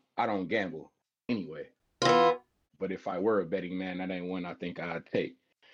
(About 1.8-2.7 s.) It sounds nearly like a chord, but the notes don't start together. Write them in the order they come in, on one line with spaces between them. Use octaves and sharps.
F4 E3 B3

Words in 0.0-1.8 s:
I don't gamble anyway.